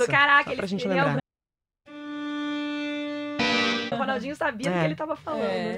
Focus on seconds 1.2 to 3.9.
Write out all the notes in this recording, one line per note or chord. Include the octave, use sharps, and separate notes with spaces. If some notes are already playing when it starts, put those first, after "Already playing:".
D4
A#3 G4 B4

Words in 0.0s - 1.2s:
Messi. Caraca, ele, pra gente ele- lembrar.